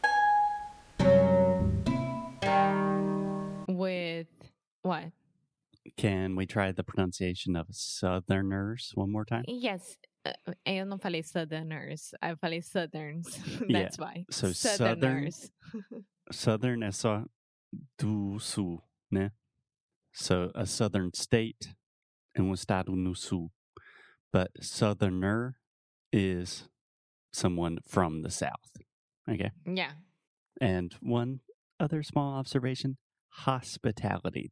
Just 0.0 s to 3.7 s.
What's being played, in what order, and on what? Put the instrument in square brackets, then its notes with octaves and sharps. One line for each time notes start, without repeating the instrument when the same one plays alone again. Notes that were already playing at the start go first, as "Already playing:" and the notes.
[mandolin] G#5
[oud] F#2 F#3 C#4 [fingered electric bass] C3 G3
[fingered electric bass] D#2 G#2 G3
[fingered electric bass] C3 A#3 C4 [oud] E4
[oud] D#3 G3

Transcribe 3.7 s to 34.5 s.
with what? Can we try the pronunciation of Southerners one more time? Yes, uh, eu não falei Southerners, I falei Southerns. Yeah, That's why. so Southern- Southerners. Southern é só do sul, né? So a southern state and um estado no sul. But southerner is someone from the south. Okay. Yeah. And one other small observation hospitality.